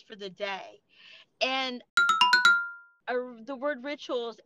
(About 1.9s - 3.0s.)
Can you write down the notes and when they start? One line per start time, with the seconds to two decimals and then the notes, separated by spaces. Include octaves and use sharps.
1.97 F6
2.09 E6
2.21 B5
2.33 F#6
2.45 F6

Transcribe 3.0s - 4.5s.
uh, the word ritual is